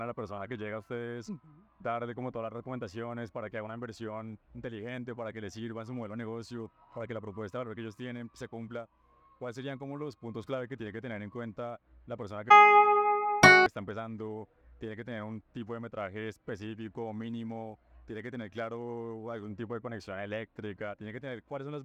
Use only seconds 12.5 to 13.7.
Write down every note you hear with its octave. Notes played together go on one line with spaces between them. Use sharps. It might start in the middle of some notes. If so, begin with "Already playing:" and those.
Already playing: G#4
F#4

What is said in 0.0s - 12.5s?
a la persona que llega a ustedes, darle como todas las recomendaciones para que haga una inversión inteligente, para que le sirva en su modelo de negocio, para que la propuesta de valor que ellos tienen se cumpla. ¿Cuáles serían como los puntos clave que tiene que tener en cuenta la persona que